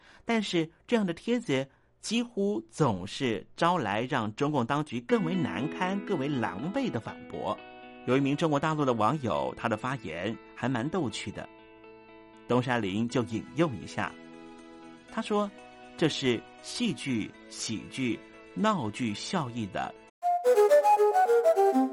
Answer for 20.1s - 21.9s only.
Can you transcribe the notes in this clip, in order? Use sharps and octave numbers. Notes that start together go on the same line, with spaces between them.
F5
B4
G#4
D5
G#5
G#4
F#5
A#4
E5
G4
C4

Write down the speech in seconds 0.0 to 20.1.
但是这样的帖子。几乎总是招来让中共当局更为难堪、更为狼狈的反驳。有一名中国大陆的网友，他的发言还蛮逗趣的。东山林就引用一下，他说：“这是戏剧、喜剧、闹剧效益的